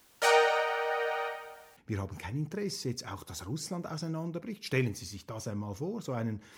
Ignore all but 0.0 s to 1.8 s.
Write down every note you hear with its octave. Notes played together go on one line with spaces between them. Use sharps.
A#4 D5 D#5 F#5 G5 A#5